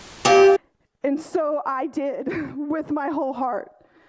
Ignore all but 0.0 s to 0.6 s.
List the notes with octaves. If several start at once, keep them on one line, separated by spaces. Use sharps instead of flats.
A#2 G4